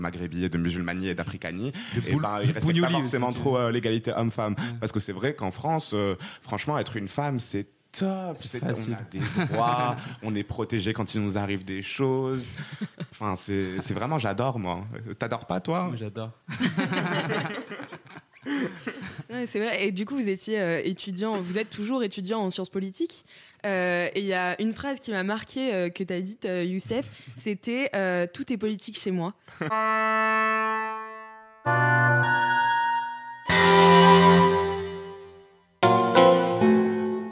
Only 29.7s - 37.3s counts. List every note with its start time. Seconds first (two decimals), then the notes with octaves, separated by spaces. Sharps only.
29.71 A3
31.66 B2 D4 F4 D5 F#6
32.23 A#5 G#6
33.50 F2 G4 C5 B5
35.83 A#2 F#3 F4
36.15 F3 C4 B4
36.61 A3 F#4 G#5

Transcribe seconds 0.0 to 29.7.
Maghrébie et de musulmanie et d'Africanie et ben ils respectent pas forcément trop euh, l'égalité homme-femme. Parce que c'est vrai qu'en France franchement être une femme c'est top. C'est on a des droits, on est protégé quand il nous arrive des choses. Enfin, c'est, c'est vraiment, j'adore moi. T'adores pas toi? J'adore. ouais, c'est vrai. Et du coup, vous étiez euh, étudiant, vous êtes toujours étudiant en sciences politiques. Euh, et il y a une phrase qui m'a marqué euh, que tu as dite, euh, Youssef, c'était tout est politique chez moi.